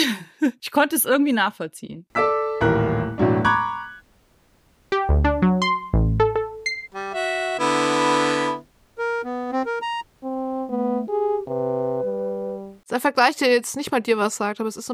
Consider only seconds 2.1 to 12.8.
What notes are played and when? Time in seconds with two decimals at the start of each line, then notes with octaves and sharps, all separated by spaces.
2.15 A4 D5 D6 E6 B6
2.61 D#1 A1 A2 A#4 F#6
3.18 E1 A2 F#3 D4
3.45 A#5 B5 C#6 D6 F#6 G#6
4.92 G4
5.09 D2
5.25 D4
5.42 F#3
5.62 C6
5.93 A1
6.20 A4
6.36 A4
6.66 C7
6.94 G3
7.14 F#4 E5
7.59 D3 B3 E4
8.98 A#4
9.24 B3
9.52 C4
9.66 A#4
9.82 A#5
10.23 C4
10.69 A3 B3
11.09 G4 G#4
11.47 C3 B4
12.03 G3